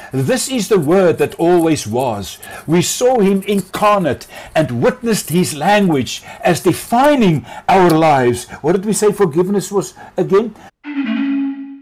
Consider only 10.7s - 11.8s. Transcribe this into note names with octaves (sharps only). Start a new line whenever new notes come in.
D4
C#4
A3
C#4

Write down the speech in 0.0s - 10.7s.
This is the Word that always was. We saw Him incarnate and witnessed His language as defining our lives. What did we say forgiveness was again?